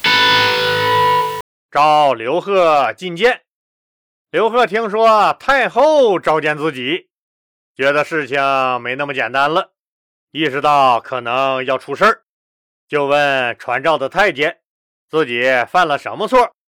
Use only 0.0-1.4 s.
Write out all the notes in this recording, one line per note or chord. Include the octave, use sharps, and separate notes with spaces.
A4 B4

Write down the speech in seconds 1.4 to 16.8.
召刘贺觐见。刘贺听说太后召见自己，觉得事情没那么简单了，意识到可能要出事儿，就问传召的太监自己犯了什么错，